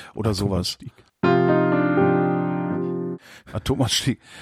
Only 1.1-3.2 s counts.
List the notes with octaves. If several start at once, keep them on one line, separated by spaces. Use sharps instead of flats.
C3 F3 F4
D#4
D4
C3 F3 G4
C3 F3